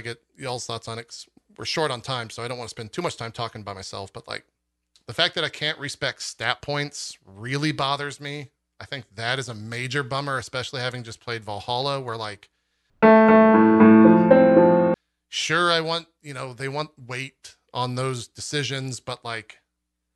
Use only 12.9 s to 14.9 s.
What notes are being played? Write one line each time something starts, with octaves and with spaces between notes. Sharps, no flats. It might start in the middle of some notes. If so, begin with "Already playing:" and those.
A3
A3
A2
A2
F3
C4
F3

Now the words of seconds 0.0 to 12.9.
get y'all's thoughts on it. We're short on time, so I don't want to spend too much time talking by myself. But like the fact that I can't respec stat points really bothers me. I think that is a major bummer, especially having just played Valhalla, where like